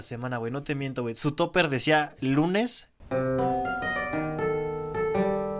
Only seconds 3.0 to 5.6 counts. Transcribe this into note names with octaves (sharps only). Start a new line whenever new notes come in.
C3
B3
F5
D#5
D5
D#3
A4
A4
G3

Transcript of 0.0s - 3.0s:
semana, güey. No te miento, güey. Su topper decía lunes